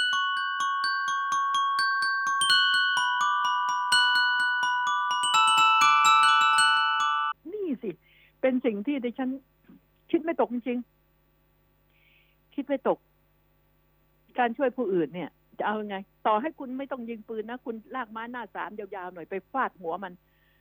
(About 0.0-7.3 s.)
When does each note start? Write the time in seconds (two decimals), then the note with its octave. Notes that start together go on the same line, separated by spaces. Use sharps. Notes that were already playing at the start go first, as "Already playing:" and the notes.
Already playing: F#6 F#7
0.13 C#6
0.37 G6
0.60 C#6
0.84 G6
1.08 C#6
1.32 C#6
1.55 C#6
1.79 G6
2.02 G6
2.27 C#6
2.41 G7
2.50 F#6 F#7
2.74 F#6
2.97 B5
3.21 D6
3.45 B5
3.69 B5
3.92 B5 F#6 F#7
4.15 F#6
4.40 F#6
4.63 B5
4.87 D6
5.11 B5
5.23 F#7
5.34 A5 E6 E7
5.48 F#7
5.57 A5 E6 E7
5.81 D6 F#6 D7
6.05 A5 E6 E7
6.23 F#6 F#7
6.28 D6
6.41 E6 E7
6.53 A5
6.58 F#6 F#7
6.77 F#6
7.00 D6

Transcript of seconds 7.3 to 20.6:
นี่สิเป็นสิ่งที่ดิฉันคิดไม่ตกจริงคิดไม่ตกการช่วยผู้อื่นเนี่ย จะเอายังไง ต่อให้คุณไม่ต้องยิงปืนนะ คุณลากม้หน้าสามยาวๆหน่อยไปฟาดหัวมัน